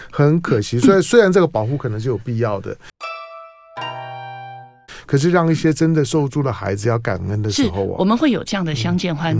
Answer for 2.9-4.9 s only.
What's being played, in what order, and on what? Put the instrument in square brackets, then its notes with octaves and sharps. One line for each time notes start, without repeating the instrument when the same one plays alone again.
[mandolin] E5 D6
[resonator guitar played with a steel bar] B2 A#5 [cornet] G5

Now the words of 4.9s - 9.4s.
可是让一些真的受助的孩子要感恩的时候，我们会有这样的相见欢。